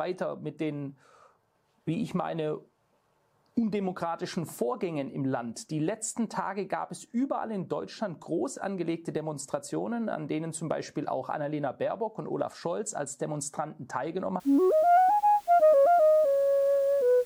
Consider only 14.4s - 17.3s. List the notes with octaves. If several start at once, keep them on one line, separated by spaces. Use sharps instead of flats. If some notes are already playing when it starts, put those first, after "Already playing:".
C#4
F#4
D#5
F5
F#5
G#5
G#5
F5
D#5
C#5
F5
D#5
C#5
B4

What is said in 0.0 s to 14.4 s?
weiter mit den, wie ich meine, undemokratischen Vorgängen im Land. Die letzten Tage gab es überall in Deutschland groß angelegte Demonstrationen, an denen zum Beispiel auch Annalena Baerbock und Olaf Scholz als Demonstranten teilgenommen